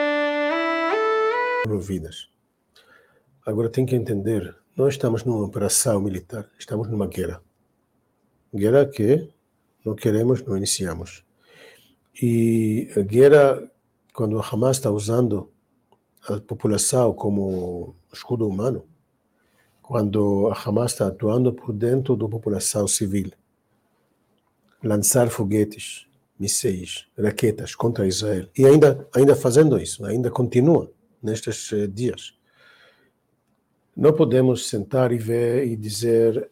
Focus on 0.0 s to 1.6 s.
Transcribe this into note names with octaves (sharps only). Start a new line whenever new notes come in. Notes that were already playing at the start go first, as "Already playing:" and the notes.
Already playing: D4
E4
A4
B4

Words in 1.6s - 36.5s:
envolvidas. Agora tem que entender, nós estamos numa operação militar, estamos numa guerra. Guerra que não queremos, não iniciamos. E a guerra, quando a Hamas está usando a população como escudo humano, quando a Hamas está atuando por dentro da população civil, lançar foguetes, mísseis, raquetas contra Israel, e ainda, ainda fazendo isso, ainda continua nestes eh, dias. Não podemos sentar e ver e dizer